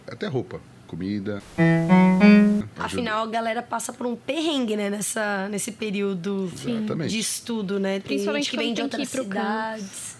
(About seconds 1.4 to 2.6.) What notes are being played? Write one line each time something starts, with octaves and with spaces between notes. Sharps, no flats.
E3
F#3
G#3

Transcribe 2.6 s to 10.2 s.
ajuda. Afinal, a galera passa por um perrengue, né, nessa, nesse período Exatamente. de estudo, né? Tem Principalmente gente que vem de outras cidades.